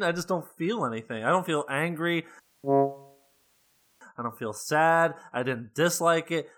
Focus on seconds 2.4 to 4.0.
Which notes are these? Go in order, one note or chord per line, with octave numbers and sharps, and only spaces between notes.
C#3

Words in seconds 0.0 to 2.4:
I just don't feel anything. I don't feel angry.